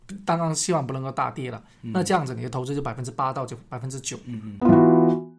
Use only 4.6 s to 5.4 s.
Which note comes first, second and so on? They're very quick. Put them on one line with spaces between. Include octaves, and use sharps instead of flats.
B3 F4 E3 F#4